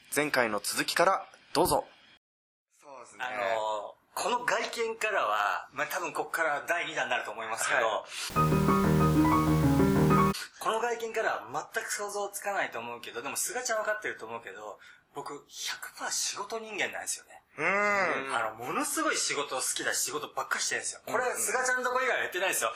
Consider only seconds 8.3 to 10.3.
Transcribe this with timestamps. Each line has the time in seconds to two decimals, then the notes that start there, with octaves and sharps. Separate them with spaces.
8.36 D#2 D#6
8.52 G3
8.68 G3 C#6
8.84 D#2
9.00 D#2 D#6
9.15 D#3
9.25 B5
9.32 D#2 C#6
9.47 D#2
9.63 C#3
9.79 G3
9.95 D#2
10.10 G3 D#6
10.18 C#6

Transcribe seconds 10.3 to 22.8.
この外見からは全く想像つかないと思うけど、でも菅ちゃん分かってると思うけど、僕100%仕事人間なんですよね。うーん。あの、ものすごい仕事好きだし仕事ばっかしてるんですよ。これ、菅ちゃんのとこ以外はやってないですよ。